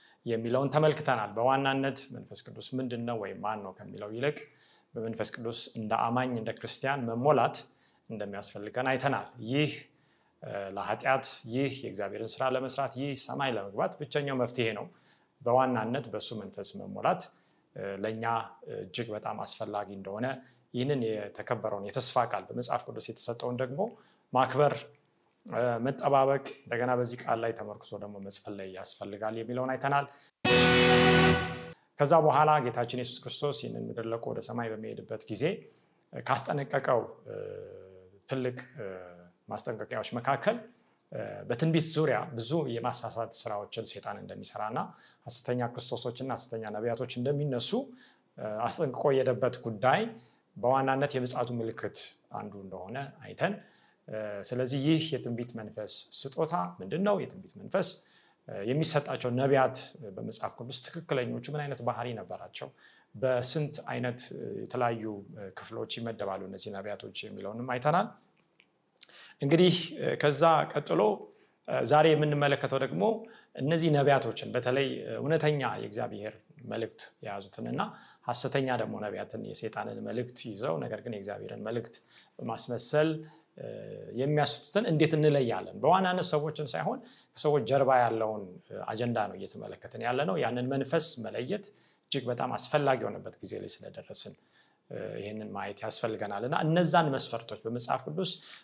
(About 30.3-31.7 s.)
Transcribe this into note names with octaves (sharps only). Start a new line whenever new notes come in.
E2 F#4 B4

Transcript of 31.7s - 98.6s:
ከዛ በኋላ ጌታችን የሱስ ክርስቶስ ይህንን ምድር ለቆ ወደ ሰማይ በሚሄድበት ጊዜ ካስጠነቀቀው ትልቅ ማስጠንቀቂያዎች መካከል በትንቢት ዙሪያ ብዙ የማሳሳት ስራዎችን ሴጣን እንደሚሰራ እና ሐሰተኛ ክርስቶሶችና ሐሰተኛ ነቢያቶች እንደሚነሱ አስጠንቅቆ የሄደበት ጉዳይ በዋናነት የምጽአቱ ምልክት አንዱ እንደሆነ አይተን ስለዚህ ይህ የትንቢት መንፈስ ስጦታ ምንድን ነው? የትንቢት መንፈስ የሚሰጣቸው ነቢያት በመጽሐፍ ቅዱስ ትክክለኞቹ ምን አይነት ባህሪ ነበራቸው? በስንት አይነት የተለያዩ ክፍሎች ይመደባሉ እነዚህ ነቢያቶች የሚለውንም አይተናል። እንግዲህ ከዛ ቀጥሎ ዛሬ የምንመለከተው ደግሞ እነዚህ ነቢያቶችን በተለይ እውነተኛ የእግዚአብሔር መልእክት የያዙትንና ሐሰተኛ ደግሞ ነቢያትን የሴጣንን መልእክት ይዘው ነገር ግን የእግዚአብሔርን መልእክት በማስመሰል የሚያስቱትን እንዴት እንለያለን? በዋናነት ሰዎችን ሳይሆን ከሰዎች ጀርባ ያለውን አጀንዳ ነው እየተመለከትን ያለ ነው። ያንን መንፈስ መለየት እጅግ በጣም አስፈላጊ የሆነበት ጊዜ ላይ ስለደረስን ይህንን ማየት ያስፈልገናል እና እነዛን መስፈርቶች በመጽሐፍ ቅዱስ